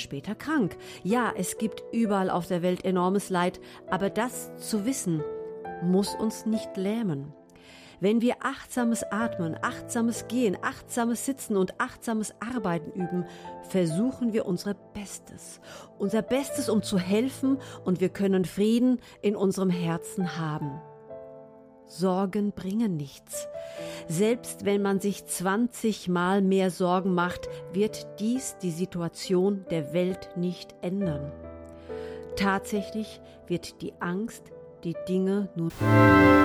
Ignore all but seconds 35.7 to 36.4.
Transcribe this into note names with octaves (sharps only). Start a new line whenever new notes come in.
A2 D4 G4 C5 E5
F2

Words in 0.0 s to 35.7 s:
später krank. Ja, es gibt überall auf der Welt enormes Leid, aber das zu wissen, muss uns nicht lähmen. Wenn wir achtsames Atmen, achtsames Gehen, achtsames Sitzen und achtsames Arbeiten üben, versuchen wir unser Bestes. Unser Bestes, um zu helfen und wir können Frieden in unserem Herzen haben. Sorgen bringen nichts. Selbst wenn man sich 20 Mal mehr Sorgen macht, wird dies die Situation der Welt nicht ändern. Tatsächlich wird die Angst die Dinge nur